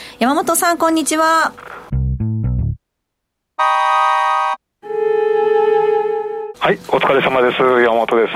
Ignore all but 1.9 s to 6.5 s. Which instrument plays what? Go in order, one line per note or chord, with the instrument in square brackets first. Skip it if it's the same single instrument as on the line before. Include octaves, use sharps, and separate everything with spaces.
[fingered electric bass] C2
A2
B1
D1
[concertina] D#5 G5 A#5 B5 C#6 D#6
[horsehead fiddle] G#4 A4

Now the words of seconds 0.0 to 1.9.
山本さん、こんにちは。